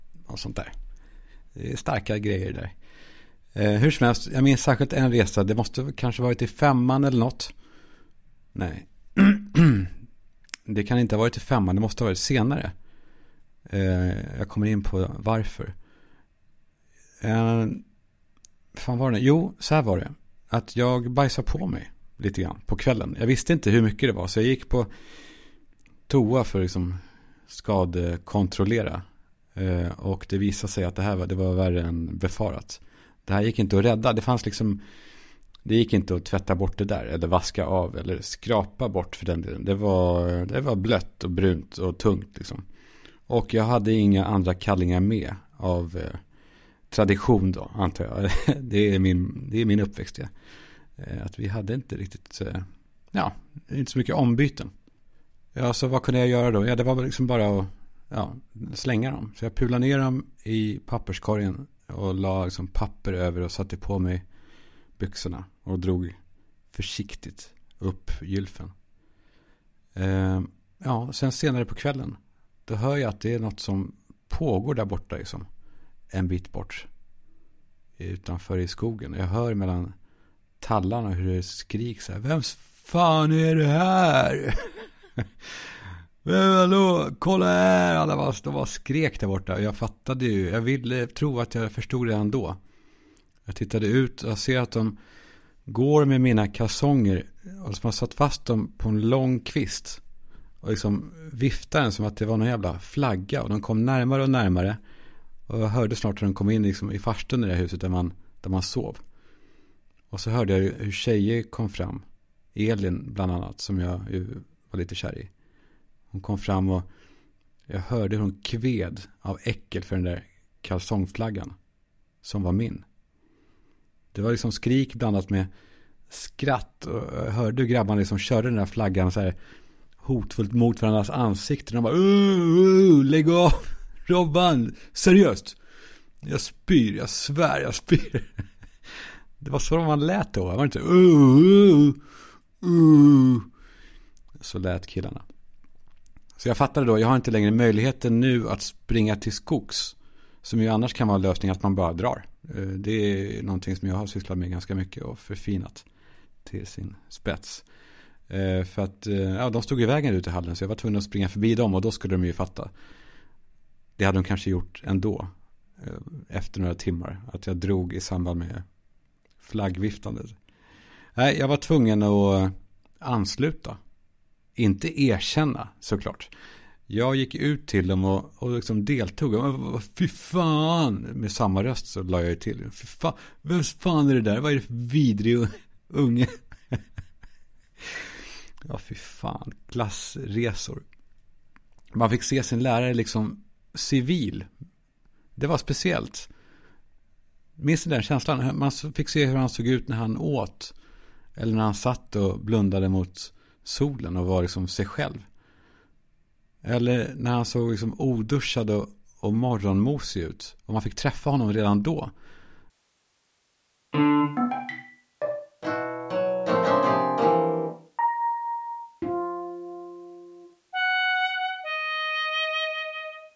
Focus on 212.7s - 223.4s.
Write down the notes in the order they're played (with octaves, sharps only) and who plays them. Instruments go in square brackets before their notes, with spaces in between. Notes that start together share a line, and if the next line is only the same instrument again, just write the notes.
[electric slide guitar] D3
[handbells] B3
G5
B6
D5
[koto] B2 E4 F#4
F#3
F3 A3 A#3 C4
C#3 G#3 C4 D4 E5
C3 F3 G4 G#4 D5
E3 F3 G3 A#3
[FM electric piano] A#5
[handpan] F4
[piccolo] F#5
D#5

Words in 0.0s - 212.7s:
och sånt där. Det är starka grejer där. Eh, hur som helst, jag minns särskilt en resa. Det måste kanske varit i femman eller något. Nej. det kan inte ha varit i femman, det måste ha varit senare. Eh, jag kommer in på varför. Eh, fan var det? Jo, så här var det. Att jag bajsade på mig lite grann på kvällen. Jag visste inte hur mycket det var. Så jag gick på toa för att liksom skadekontrollera. Eh, och det visade sig att det här var, det var värre än befarat. Det här gick inte att rädda. Det fanns liksom det gick inte att tvätta bort det där eller vaska av eller skrapa bort för den delen. Det var, det var blött och brunt och tungt liksom. Och jag hade inga andra kallingar med av eh, tradition då, antar jag. det, är min, det är min uppväxt, ja. Eh, att vi hade inte riktigt, eh, ja, inte så mycket ombyten. Ja, så vad kunde jag göra då? Ja, det var liksom bara att ja, slänga dem. Så jag pulade ner dem i papperskorgen och la liksom papper över och satte på mig byxorna och drog försiktigt upp gylfen. Eh, ja, sen senare på kvällen då hör jag att det är något som pågår där borta liksom. En bit bort. Utanför i skogen. Jag hör mellan tallarna hur det skriks här. Vems fan är det här? Men hallå, kolla här! Alla bara, de var skrek där borta. Jag fattade ju. Jag ville tro att jag förstod redan då. Jag tittade ut och ser att de går med mina kalsonger. Alltså, och som har satt fast dem på en lång kvist. Och liksom viftar den som att det var någon jävla flagga. Och de kom närmare och närmare. Och jag hörde snart hur de kom in liksom i farstun i det här huset där man, där man sov. Och så hörde jag hur tjejer kom fram. Elin bland annat, som jag ju var lite kär i. Hon kom fram och jag hörde hur hon kved av äckel för den där kalsongflaggan. Som var min. Det var liksom skrik blandat med skratt. Och jag hörde hur grabbarna liksom körde den där flaggan så här hotfullt mot varandras ansikten. De bara uh, uh, lägg av Robban, seriöst. Jag spyr, jag svär, jag spyr. Det var så man lät då, var det inte? Uh, uh, uh. Så lät killarna. Så jag fattade då, jag har inte längre möjligheten nu att springa till skogs. Som ju annars kan vara lösning att man bara drar. Eh, det är någonting som jag har sysslat med ganska mycket och förfinat till sin spets. Eh, för att eh, ja, de stod i vägen ute i hallen så jag var tvungen att springa förbi dem och då skulle de ju fatta. Det hade de kanske gjort ändå. Efter några timmar. Att jag drog i samband med flaggviftandet. Nej, jag var tvungen att ansluta. Inte erkänna såklart. Jag gick ut till dem och, och liksom deltog. Fy fan! Med samma röst så la jag till. Fy fan, vem fan är det där? Vad är det för vidrig unge? ja, fy fan. Klassresor. Man fick se sin lärare liksom civil. Det var speciellt. Minns ni den känslan? Man fick se hur han såg ut när han åt. Eller när han satt och blundade mot solen och var liksom sig själv. Eller när han såg liksom oduschad och, och morgonmosig ut. Och man fick träffa honom redan då.